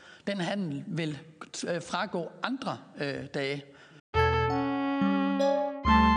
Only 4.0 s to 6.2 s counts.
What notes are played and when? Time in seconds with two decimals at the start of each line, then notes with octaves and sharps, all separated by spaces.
4.15 E2 B2 A4 G#6
4.50 C#4 F#5
5.01 G3
5.39 C#5 D5 G#5
5.85 D2 G3 A3 A5 C6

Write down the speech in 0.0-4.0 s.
den handel vil øh, fragå andre øh, dage.